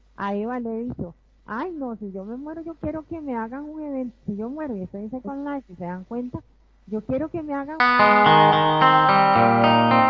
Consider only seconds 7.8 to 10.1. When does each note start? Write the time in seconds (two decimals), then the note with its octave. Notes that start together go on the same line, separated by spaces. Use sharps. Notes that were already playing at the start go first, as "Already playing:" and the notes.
Already playing: B3
7.99 G#3
8.26 D#3
8.53 D#3
8.82 C4
9.09 G3
9.36 A#2
9.64 D#4
9.91 C4